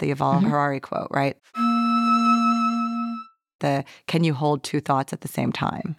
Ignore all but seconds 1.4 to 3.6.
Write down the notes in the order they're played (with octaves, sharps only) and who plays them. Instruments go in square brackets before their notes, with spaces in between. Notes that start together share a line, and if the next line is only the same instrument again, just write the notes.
[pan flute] A#3 [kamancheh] E6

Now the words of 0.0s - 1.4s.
the Yuval Mm-hmm. Harari quote, right?